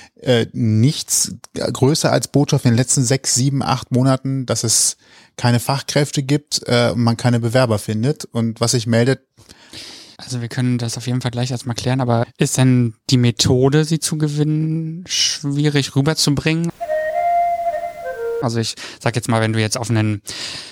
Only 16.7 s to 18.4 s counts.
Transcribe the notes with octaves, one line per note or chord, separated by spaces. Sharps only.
F5
D#5
F5
F5
D#5
F5
C5
A#4